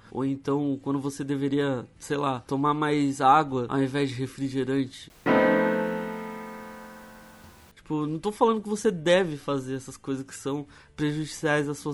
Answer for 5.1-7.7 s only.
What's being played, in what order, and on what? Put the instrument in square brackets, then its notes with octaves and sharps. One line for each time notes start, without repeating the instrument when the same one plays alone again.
[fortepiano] F3 A3 B3 C4 D#4